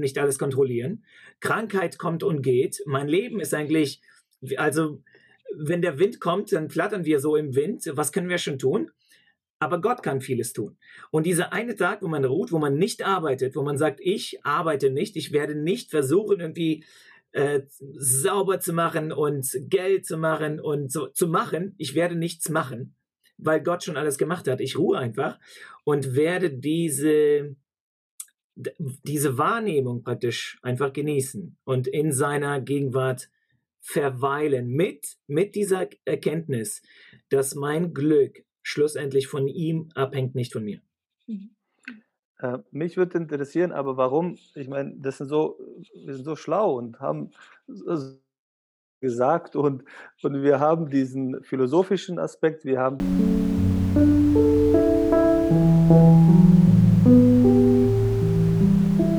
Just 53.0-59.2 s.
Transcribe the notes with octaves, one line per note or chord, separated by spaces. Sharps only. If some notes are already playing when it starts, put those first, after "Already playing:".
Already playing: F#3 C#4
A3
F#2
D4
A4
E4
E4
E3
E3
F#3
A2
B3
G4
A2
E3
G3
E4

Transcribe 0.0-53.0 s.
nicht alles kontrollieren. Krankheit kommt und geht. Mein Leben ist eigentlich, also, wenn der Wind kommt, dann flattern wir so im Wind. Was können wir schon tun? Aber Gott kann vieles tun. Und dieser eine Tag, wo man ruht, wo man nicht arbeitet, wo man sagt, ich arbeite nicht, ich werde nicht versuchen, irgendwie äh, sauber zu machen und Geld zu machen und so zu machen, ich werde nichts machen, weil Gott schon alles gemacht hat. Ich ruhe einfach und werde diese diese Wahrnehmung praktisch einfach genießen und in seiner Gegenwart verweilen mit, mit dieser Erkenntnis, dass mein Glück schlussendlich von ihm abhängt, nicht von mir. Mhm. Äh, mich würde interessieren, aber warum, ich meine, das sind so, wir sind so schlau und haben gesagt und, und wir haben diesen philosophischen Aspekt, wir haben